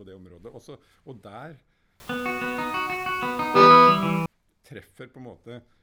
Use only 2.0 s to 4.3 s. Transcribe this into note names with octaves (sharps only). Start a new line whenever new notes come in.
B3
F#4
B3
D#4
F#4
F#4
F#4
B3
D#4
E3 G3 B3
E4
G3
E3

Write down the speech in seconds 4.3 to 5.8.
treffer på en måte